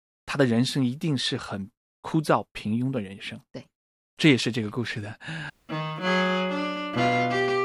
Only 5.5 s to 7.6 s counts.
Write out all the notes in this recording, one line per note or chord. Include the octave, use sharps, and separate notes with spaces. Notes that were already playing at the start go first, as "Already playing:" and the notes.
D#3
F#3 G#4
D4
B2 F4
G4